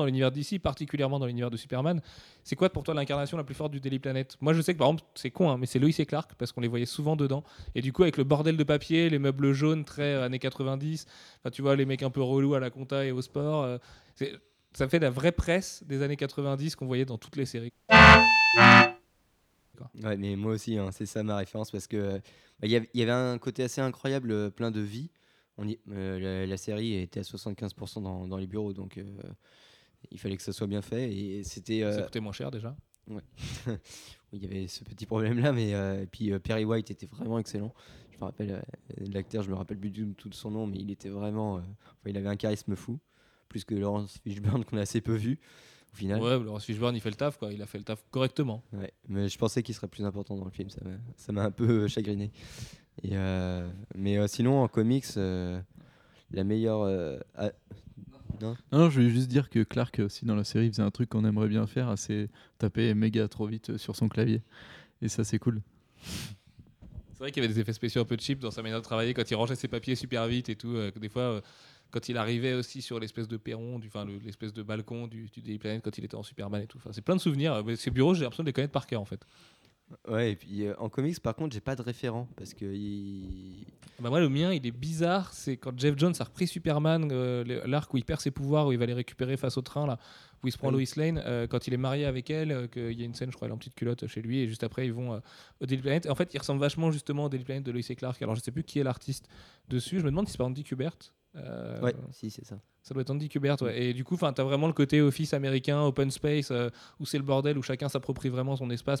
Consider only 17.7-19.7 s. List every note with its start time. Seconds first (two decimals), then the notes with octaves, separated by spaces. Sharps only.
17.91 D#2 D3 F3 A3 A5
18.56 A#2 G3 B3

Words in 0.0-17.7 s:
l'univers d'ici, particulièrement dans l'univers de Superman. C'est quoi pour toi l'incarnation la plus forte du Daily Planet? Moi je sais que par exemple, c'est con, hein, mais c'est Lois et Clark, parce qu'on les voyait souvent dedans. Et du coup, avec le bordel de papier, les meubles jaunes très euh, années 90, enfin tu vois, les mecs un peu relous à la compta et au sport. euh, c'est- ça fait la vraie presse des années 90 qu'on voyait dans toutes les séries.